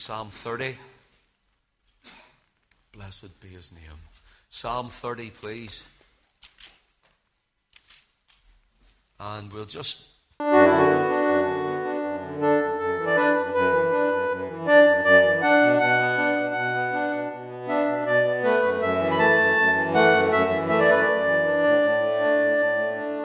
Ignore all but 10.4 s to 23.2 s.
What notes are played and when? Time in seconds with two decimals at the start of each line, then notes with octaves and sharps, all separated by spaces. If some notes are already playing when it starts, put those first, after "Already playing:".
Already playing: D4
10.53 F#2 F#4
10.66 E4
10.71 D3
10.79 F#4
10.90 B3
11.09 D4
11.28 F#2
11.47 D3
11.66 B3
11.84 D4
12.03 F#2
12.22 D3
12.41 D4 A4
12.60 F#2
12.78 F#2 A4
12.97 E3
13.06 D5
13.16 D4 B4
13.35 F#2
13.54 F#2 B4
13.73 E3
13.91 D4
14.11 F#2
14.29 F#2
14.48 E3
14.67 D4 D5
14.86 F#2
15.05 F#2 D5
15.23 E3
15.42 D4 F#5
15.61 B2
15.80 B2 F#5
15.99 B3
16.17 D4
16.36 B2
16.55 B2
16.74 B3
16.93 D4
17.11 B2
17.31 B2
17.49 B3
17.68 D4 E5
17.87 B2
18.06 B2 D5
18.25 B3
18.43 A3 B4
18.62 F#2
18.81 F#2 E5
19.00 E3
19.11 B5
19.19 A3 A5
19.38 F#2
19.56 F#2
19.75 E3
19.94 A3 F#5
20.13 F#2
20.32 F#2 E5
20.51 E3
20.69 A3 E5
20.80 D5
20.89 F#2 B4
21.01 D5
21.07 F#2
21.26 E3
21.45 D4
21.64 A2
21.83 A2
22.02 A3
22.20 D4
22.39 A2
22.58 A2
22.77 A3
22.95 D4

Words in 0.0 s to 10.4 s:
Psalm 30. Blessed be his name. Psalm 30, please. And we'll just